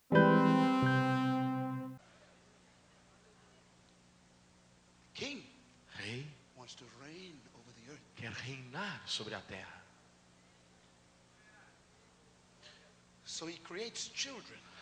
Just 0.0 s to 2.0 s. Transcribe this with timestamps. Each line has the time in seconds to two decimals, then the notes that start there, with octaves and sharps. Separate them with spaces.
0.12 E3 G3 G#3 C4 B4 G6
0.82 C3 G6